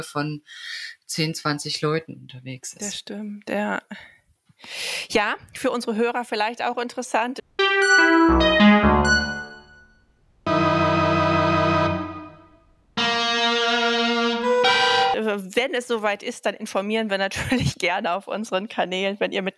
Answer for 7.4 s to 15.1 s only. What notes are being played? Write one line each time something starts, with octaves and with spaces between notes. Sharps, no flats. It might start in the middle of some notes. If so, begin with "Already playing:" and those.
G4
F#6
E4
B1
D#5
G#3
D2
F#6
F#2 D#3 D#4 E4 B5 D#6
A#3
B4
A#4 B4 G5